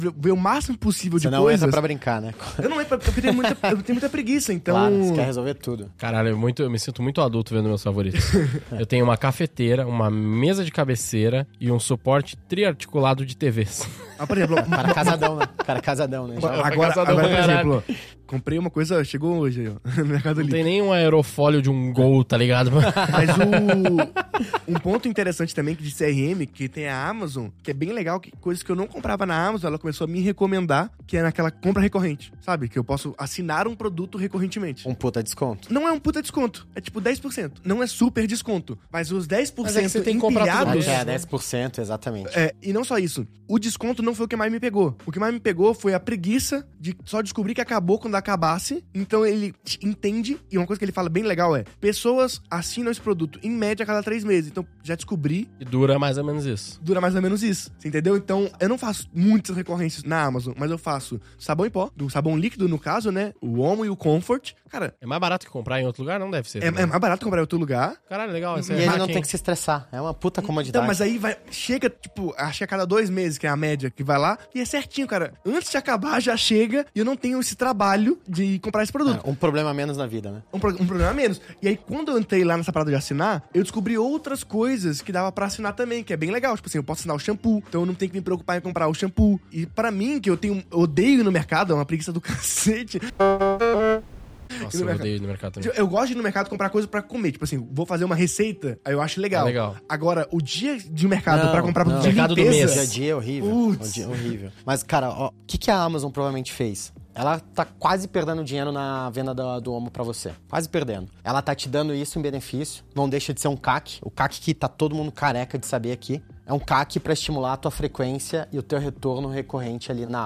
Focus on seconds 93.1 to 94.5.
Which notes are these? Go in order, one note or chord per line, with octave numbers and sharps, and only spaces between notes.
G3
G3
A#3
G#3
A3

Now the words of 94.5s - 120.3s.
Nossa, no eu mercado. odeio ir no mercado também. Eu, eu gosto de ir no mercado comprar coisa pra comer. Tipo assim, vou fazer uma receita, aí eu acho legal. É legal. Agora, o dia de mercado pra comprar não. produto de Mercado do limpeza... mês. Dia a dia é horrível. Putz. O dia é horrível. Mas, cara, o que, que a Amazon provavelmente fez? Ela tá quase perdendo dinheiro na venda do, do Omo pra você. Quase perdendo. Ela tá te dando isso em benefício. Não deixa de ser um CAC. O CAC que tá todo mundo careca de saber aqui. É um CAC pra estimular a tua frequência e o teu retorno recorrente ali na